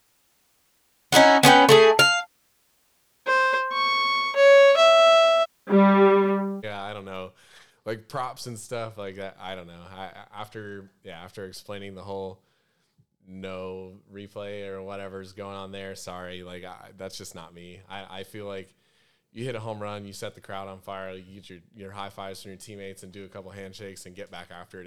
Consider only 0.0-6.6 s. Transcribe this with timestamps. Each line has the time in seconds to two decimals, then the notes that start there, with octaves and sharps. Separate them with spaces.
1.12 C#4 D#4 E4 F#4
1.43 B3 C#4 B4 G5
1.69 A3 E4 G#4
1.99 F5
3.27 C5
3.73 C#6
4.36 C#5
4.77 E5
5.70 G3